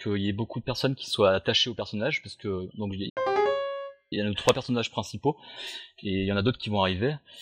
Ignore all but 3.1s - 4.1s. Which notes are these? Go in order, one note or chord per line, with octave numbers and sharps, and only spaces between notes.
C5
G4
G#4
C#5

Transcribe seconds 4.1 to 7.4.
y a nos trois personnages principaux et il y en a d'autres qui vont arriver.